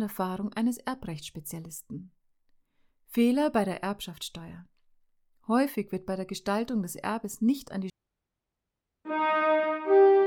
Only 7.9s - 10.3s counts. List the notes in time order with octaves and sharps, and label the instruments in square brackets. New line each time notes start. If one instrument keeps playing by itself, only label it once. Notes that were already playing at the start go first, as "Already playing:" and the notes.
[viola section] D#4
G4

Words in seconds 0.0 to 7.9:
Erfahrung eines Erbrechtsspezialisten. Fehler bei der Erbschaftssteuer. Häufig wird bei der Gestaltung des Erbes nicht an die